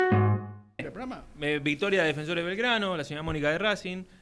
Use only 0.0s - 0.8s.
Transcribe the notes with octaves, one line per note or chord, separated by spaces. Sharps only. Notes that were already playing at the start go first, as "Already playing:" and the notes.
Already playing: F#4
G#2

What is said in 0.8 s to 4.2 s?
el programa. Eh, Victoria de Defensores de Belgrano, la señora Mónica de Racing,